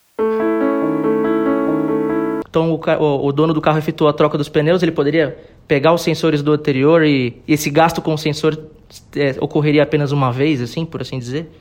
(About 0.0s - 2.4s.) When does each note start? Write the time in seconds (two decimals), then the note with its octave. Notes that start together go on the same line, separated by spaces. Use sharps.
0.19 A3
0.40 E4
0.61 C#4
0.82 D#3
1.04 A3
1.24 E4
1.46 C#4
1.67 D#3
1.88 A3
2.09 E4